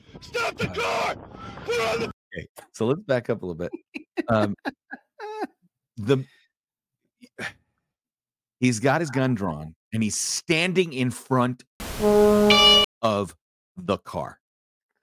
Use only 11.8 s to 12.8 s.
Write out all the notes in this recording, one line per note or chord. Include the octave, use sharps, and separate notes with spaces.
G#3
D5